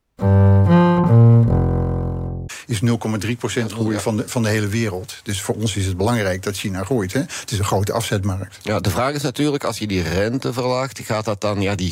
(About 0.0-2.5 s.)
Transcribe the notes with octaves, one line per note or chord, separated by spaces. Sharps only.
G2
F3
A#2
F1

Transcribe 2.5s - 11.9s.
is 0,3 procent groei van de, van de hele wereld. Dus voor ons is het belangrijk dat China groeit. Hè? Het is een grote afzetmarkt. Ja, de vraag is natuurlijk, als je die rente verlaagt, gaat dat dan ja, die